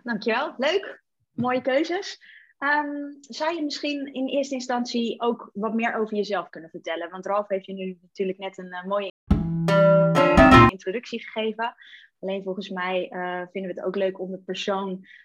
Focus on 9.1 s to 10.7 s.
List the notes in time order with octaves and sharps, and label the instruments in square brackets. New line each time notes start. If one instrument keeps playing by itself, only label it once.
[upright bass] E3
[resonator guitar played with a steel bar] G3
D3 F3 C#4
[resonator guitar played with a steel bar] D#3 E5 [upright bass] C4
[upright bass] C#2 A#2 [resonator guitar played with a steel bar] C4 D#4 F4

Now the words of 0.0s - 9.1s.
dankjewel. Leuk. Mooie keuzes. Um, zou je misschien in eerste instantie ook wat meer over jezelf kunnen vertellen? Want Ralf heeft je nu natuurlijk net een uh, mooie